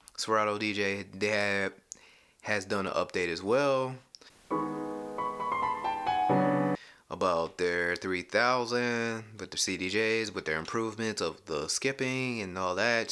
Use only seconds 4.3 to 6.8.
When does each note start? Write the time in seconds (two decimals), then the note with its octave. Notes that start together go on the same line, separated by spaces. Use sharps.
4.51 D#3 G#3 B3 D#4 B5 C#6
5.18 B5 C#6
5.40 B5 C#6
5.52 C6
5.62 A5 B5
5.84 G5 A5
6.06 F#5 G#5
6.29 C#3 F#3 B3 D4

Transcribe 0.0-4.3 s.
Serato DJ they have, has done an update as well